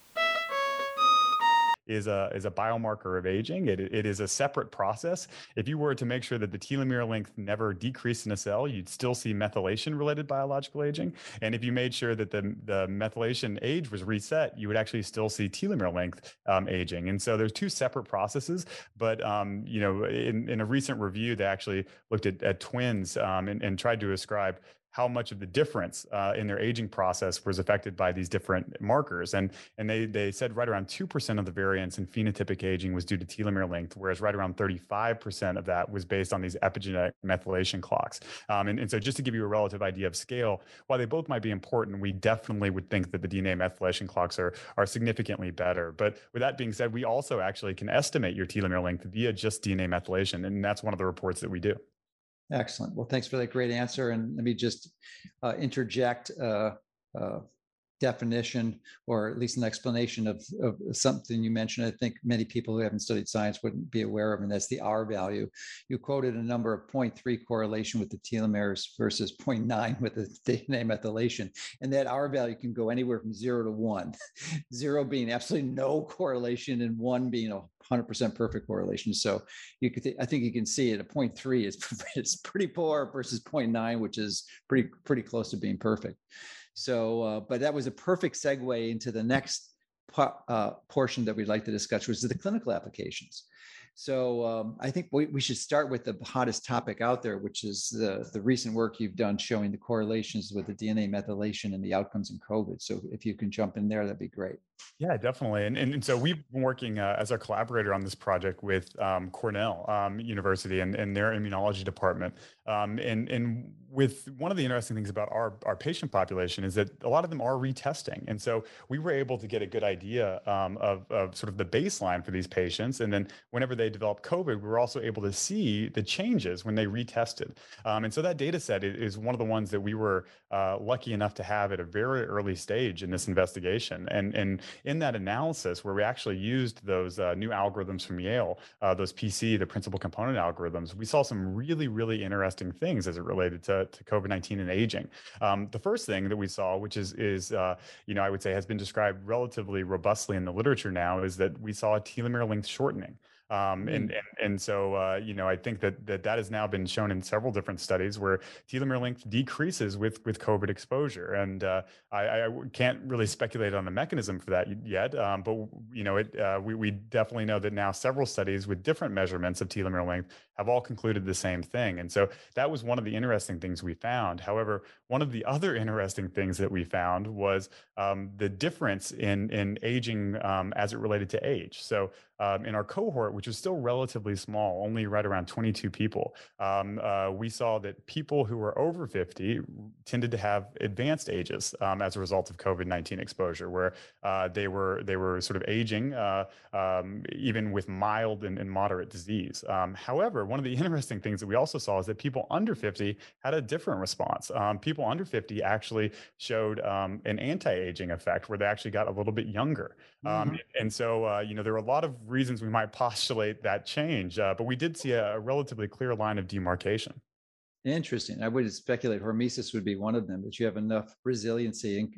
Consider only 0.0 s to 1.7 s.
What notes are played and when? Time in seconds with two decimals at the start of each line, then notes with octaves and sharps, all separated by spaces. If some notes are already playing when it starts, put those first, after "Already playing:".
0.17 E5
0.51 C#5
0.98 D#6
1.41 A#5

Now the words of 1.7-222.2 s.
is a is a biomarker of aging. It, it is a separate process. If you were to make sure that the telomere length never decreased in a cell, you'd still see methylation related biological aging. And if you made sure that the, the methylation age was reset, you would actually still see telomere length um, aging. And so there's two separate processes. But, um, you know, in, in a recent review, they actually looked at, at twins um, and, and tried to ascribe how much of the difference uh, in their aging process was affected by these different markers. And, and they, they said right around 2% of the variance in phenotypic aging was due to telomere length, whereas right around 35% of that was based on these epigenetic methylation clocks. Um, and, and so just to give you a relative idea of scale, while they both might be important, we definitely would think that the DNA methylation clocks are, are significantly better. But with that being said, we also actually can estimate your telomere length via just DNA methylation. And that's one of the reports that we do. Excellent. Well, thanks for that great answer. And let me just uh, interject uh, uh, definition or at least an explanation of, of something you mentioned. I think many people who haven't studied science wouldn't be aware of and that's the r value. You quoted a number of 0.3 correlation with the telomeres versus 0.9 with the dna methylation and that r value can go anywhere from zero to one. Zero being absolutely no correlation and one being a 100% perfect correlation. So you could th- i think you can see it a 0.3 is it's pretty poor versus 0.9 which is pretty pretty close to being perfect so, uh, but that was a perfect segue into the next uh, portion that we'd like to discuss, which is the clinical applications. So um, I think we, we should start with the hottest topic out there, which is the, the recent work you've done showing the correlations with the DNA methylation and the outcomes in COVID. So if you can jump in there, that'd be great. Yeah, definitely. And, and, and, so we've been working uh, as our collaborator on this project with um, Cornell um, University and, and their immunology department. Um, and, and with one of the interesting things about our, our patient population is that a lot of them are retesting. And so we were able to get a good idea um, of, of sort of the baseline for these patients. And then whenever they developed COVID, we were also able to see the changes when they retested. Um, and so that data set is one of the ones that we were uh, lucky enough to have at a very early stage in this investigation. And, and in that analysis, where we actually used those uh, new algorithms from Yale, uh, those PC, the principal component algorithms, we saw some really, really interesting things as it related to to, COVID 19 and aging. Um, the first thing that we saw, which is, is uh, you know, I would say has been described relatively robustly in the literature now, is that we saw a telomere length shortening. Um, mm. and, and and so uh, you know I think that that that has now been shown in several different studies where telomere length decreases with with COVID exposure, and uh, I, I, can't really speculate on the mechanism for that yet. Um, but you know it uh, we we definitely know that now several studies with different measurements of telomere length have all concluded the same thing, and so that was one of the interesting things we found. However, one of the other interesting things that we found was um, the difference in in aging um, as it related to age. So um, in our cohort, which was still relatively small, only right around 22 people, um, uh, we saw that people who were over 50 tended to have advanced ages um, as a result of COVID-19 exposure, where uh, they were they were sort of aging uh, um, even with mild and, and moderate disease. Um, however, one of the interesting things that we also saw is that people under 50 had a different response. Um, people under 50 actually showed an anti-aging effect, where they actually got a little bit younger. Mm-hmm. and so, uh, you know, there were a lot of reasons we might postulate that change, uh, but we did see a, a, relatively clear line of demarcation. Interesting. I would speculate hormesis would be one of them, that you have enough resiliency and